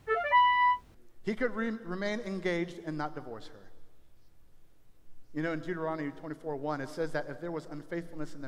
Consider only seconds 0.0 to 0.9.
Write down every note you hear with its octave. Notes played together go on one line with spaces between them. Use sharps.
A4
F5
D5
B5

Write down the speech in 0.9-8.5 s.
he could re- remain engaged and not divorce her. You know, in Deuteronomy 24 1, it says that if there was unfaithfulness in the